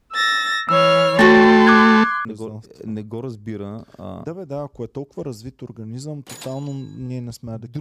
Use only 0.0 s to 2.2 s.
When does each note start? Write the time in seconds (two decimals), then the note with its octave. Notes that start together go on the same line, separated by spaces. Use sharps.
0.13 E6 A6 A#6
0.69 E3 C#5 E6 F6
1.19 A3 F#4 G5 C6 A6
1.67 D6 F#6 G#6